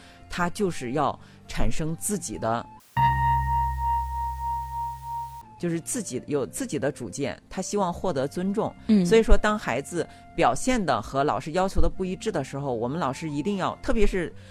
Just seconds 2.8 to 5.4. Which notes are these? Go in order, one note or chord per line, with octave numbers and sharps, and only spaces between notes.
C2 A#5